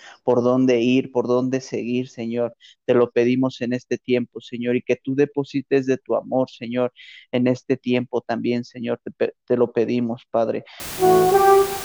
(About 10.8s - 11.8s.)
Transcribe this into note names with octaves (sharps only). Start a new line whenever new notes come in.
A2 E3 F#4
G4